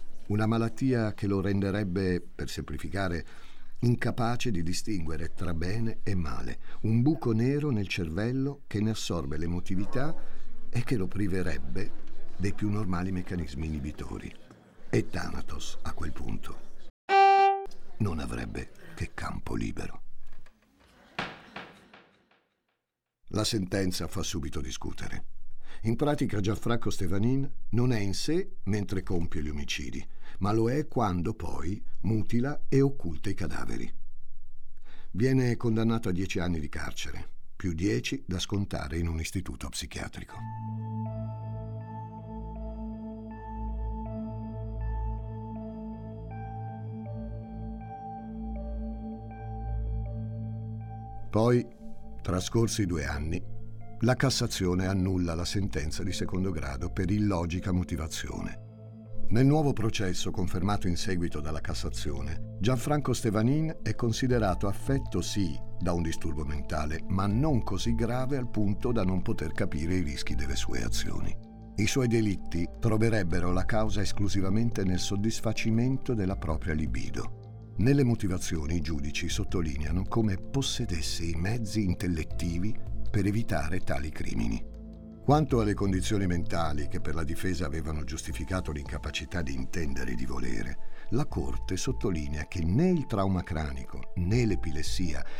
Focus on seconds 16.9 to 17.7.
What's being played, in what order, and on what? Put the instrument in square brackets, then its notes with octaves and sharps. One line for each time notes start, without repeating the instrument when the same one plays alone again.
[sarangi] G4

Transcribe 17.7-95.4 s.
non avrebbe che campo libero. La sentenza fa subito discutere. In pratica Gianfranco Stevanin non è in sé mentre compie gli omicidi, ma lo è quando poi mutila e occulta i cadaveri. Viene condannato a dieci anni di carcere, più dieci da scontare in un istituto psichiatrico. Poi, trascorsi due anni, la Cassazione annulla la sentenza di secondo grado per illogica motivazione. Nel nuovo processo confermato in seguito dalla Cassazione, Gianfranco Stevanin è considerato affetto sì da un disturbo mentale, ma non così grave al punto da non poter capire i rischi delle sue azioni. I suoi delitti troverebbero la causa esclusivamente nel soddisfacimento della propria libido. Nelle motivazioni i giudici sottolineano come possedesse i mezzi intellettivi per evitare tali crimini. Quanto alle condizioni mentali che per la difesa avevano giustificato l'incapacità di intendere e di volere, la Corte sottolinea che né il trauma cranico, né l'epilessia,